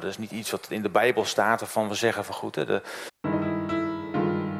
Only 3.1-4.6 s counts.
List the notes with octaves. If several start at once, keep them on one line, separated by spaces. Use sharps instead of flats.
G2 D#3 G#3 E4
D#4
E4
E4
G2 D#3 G#3 F4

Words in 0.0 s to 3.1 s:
Dat is niet iets wat in de Bijbel staat waarvan we zeggen van goed, de,